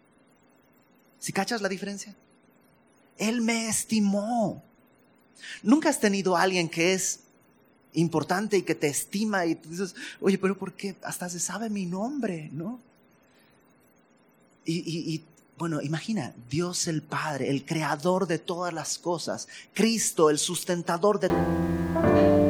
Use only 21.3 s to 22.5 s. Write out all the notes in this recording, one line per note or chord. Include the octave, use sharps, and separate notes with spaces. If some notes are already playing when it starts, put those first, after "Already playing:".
Already playing: F2 E3
E4
G2 D3 F3 D4